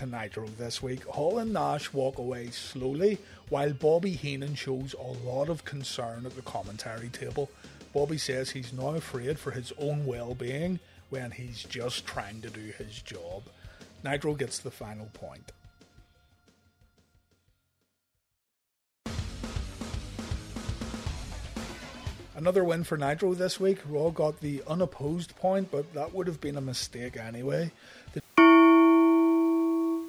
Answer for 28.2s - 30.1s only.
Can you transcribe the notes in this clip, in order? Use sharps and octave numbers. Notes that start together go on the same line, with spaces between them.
E4 C#6 D7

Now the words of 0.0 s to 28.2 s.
Nitro this week. Hall and Nash walk away slowly, while Bobby Heenan shows a lot of concern at the commentary table. Bobby says he's now afraid for his own well being when he's just trying to do his job. Nitro gets the final point. Another win for Nitro this week. Raw got the unopposed point, but that would have been a mistake anyway. The